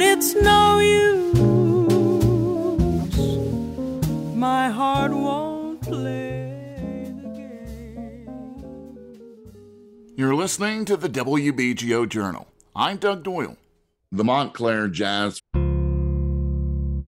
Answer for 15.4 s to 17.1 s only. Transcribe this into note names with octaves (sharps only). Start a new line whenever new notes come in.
C#2 F3